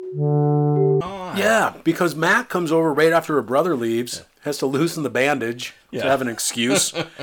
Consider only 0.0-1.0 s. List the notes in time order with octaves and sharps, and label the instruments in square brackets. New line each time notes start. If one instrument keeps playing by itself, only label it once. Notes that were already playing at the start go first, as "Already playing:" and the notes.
Already playing: [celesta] F#4
[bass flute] D3
[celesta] G4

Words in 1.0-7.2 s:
on? Yeah, because Matt comes over right after her brother leaves, has to loosen the bandage Yeah. to have an excuse,